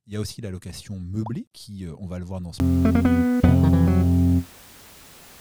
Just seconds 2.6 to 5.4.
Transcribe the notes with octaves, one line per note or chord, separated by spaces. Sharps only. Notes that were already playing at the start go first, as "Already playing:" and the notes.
Already playing: F2 C3
A3
A#3
B3
F2 C3 B3
D#3
E3
F#3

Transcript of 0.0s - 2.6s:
Il y a aussi la location meublée qui, euh, on va le voir dans ce